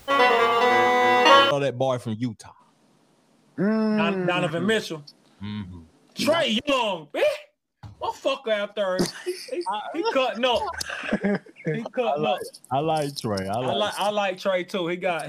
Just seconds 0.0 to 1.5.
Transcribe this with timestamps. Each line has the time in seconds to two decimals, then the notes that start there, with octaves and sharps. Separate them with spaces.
0.08 B2 C#4
0.19 B3
0.24 G#3 A#3
0.38 B2 A#3
0.49 A#3
0.54 G#3
0.59 B3
0.69 A#2
0.84 G#3
0.99 A#2
1.15 G#3
1.23 D#4
1.29 A#2 C#4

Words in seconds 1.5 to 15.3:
or that boy from Utah. Mm. Don- Donovan Mitchell. Mm-hmm. Trae Young, man. Motherfucker out there. He, he, he cutting up. He cutting up. I like Trae. I I like. like I like Trae too. He got